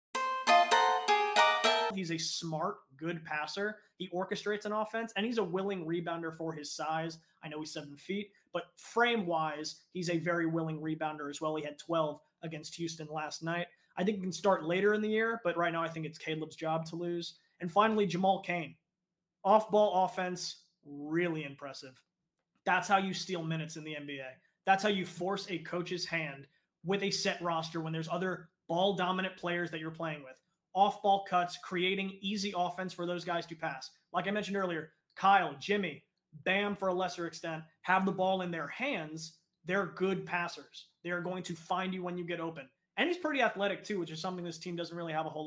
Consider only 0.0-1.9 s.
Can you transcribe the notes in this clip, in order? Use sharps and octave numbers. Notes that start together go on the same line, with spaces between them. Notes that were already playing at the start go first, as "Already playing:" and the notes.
C5
F4 D#5 A5 C6
A4 C5 F#5 A#5
G4 G#4
D#5 F#5 A#5 D6
A#4 E5 G5 A5